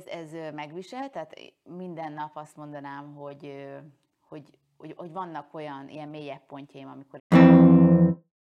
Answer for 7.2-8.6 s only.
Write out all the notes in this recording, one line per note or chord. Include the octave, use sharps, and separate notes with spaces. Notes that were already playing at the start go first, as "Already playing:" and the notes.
F2 E3 C4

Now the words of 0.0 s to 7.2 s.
ez megvisel, tehát minden nap azt mondanám, hogy, hogy hogy, hogy vannak olyan ilyen mélyebb pontjaim, amikor